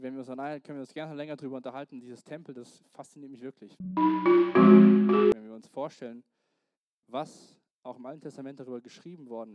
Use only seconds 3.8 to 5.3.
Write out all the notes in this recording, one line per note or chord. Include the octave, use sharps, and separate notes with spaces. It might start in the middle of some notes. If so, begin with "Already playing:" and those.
Already playing: F#3
D#4
F4
F3 G#3 C4 F#4
F#4
G#4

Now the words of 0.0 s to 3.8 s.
wenn wir uns nahe, können wir uns gerne länger darüber unterhalten. Dieses Tempel, das fasziniert mich wirklich,